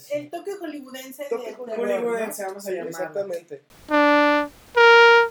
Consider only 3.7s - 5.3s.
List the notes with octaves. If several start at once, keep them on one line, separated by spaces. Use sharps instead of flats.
D4
A#4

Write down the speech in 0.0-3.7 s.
El toque hollywoodense Toque del hollywoodense, vamos a Sí, llamarlo. exactamente.